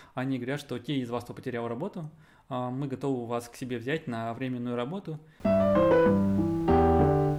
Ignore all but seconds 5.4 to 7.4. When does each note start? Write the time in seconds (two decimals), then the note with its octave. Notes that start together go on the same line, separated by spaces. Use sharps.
5.45 G2 E5
5.60 D5
5.75 E3 C5
5.91 B4
6.06 G2
6.38 E3
6.68 E2 G4
6.99 D3